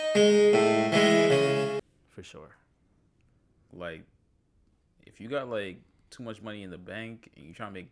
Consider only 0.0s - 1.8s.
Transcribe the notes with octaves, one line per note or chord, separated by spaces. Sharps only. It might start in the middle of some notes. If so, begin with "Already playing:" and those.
Already playing: D#4
G#3
A2
E3 G#3
C#3